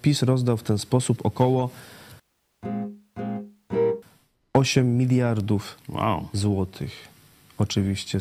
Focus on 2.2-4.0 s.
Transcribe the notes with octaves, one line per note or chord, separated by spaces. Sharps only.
A#2 G#3 C4
A#2 G#3 C4
A#2 G3 C#4 E4 A#4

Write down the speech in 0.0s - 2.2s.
PiS rozdał w ten sposób około